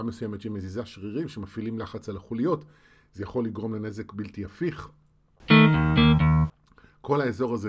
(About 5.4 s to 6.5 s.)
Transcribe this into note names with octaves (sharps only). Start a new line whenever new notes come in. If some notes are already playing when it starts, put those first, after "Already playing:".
D#3 A3
D#2
D#2 A#3
D#2